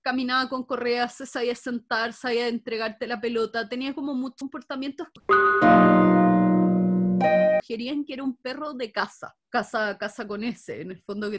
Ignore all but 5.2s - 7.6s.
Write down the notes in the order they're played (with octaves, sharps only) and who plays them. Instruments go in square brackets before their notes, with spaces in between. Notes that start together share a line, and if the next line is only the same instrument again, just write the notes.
[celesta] G4 D#6 F#6
[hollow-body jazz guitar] B1 A#2 [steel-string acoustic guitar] D#4 F4
[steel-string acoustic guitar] D#5 G5